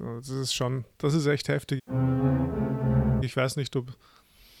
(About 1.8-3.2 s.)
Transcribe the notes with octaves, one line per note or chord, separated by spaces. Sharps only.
E2 C3 C4
E2 C#3
C#2 C3 A3
C#2 C3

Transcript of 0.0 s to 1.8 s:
Das ist schon, das ist echt heftig.